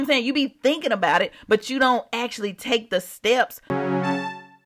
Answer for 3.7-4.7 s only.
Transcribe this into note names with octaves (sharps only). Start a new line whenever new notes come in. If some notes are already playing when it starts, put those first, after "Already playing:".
Already playing: C#3 F#3 C#4
A5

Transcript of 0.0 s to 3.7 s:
I'm saying? You be thinking about it, but you don't actually take the steps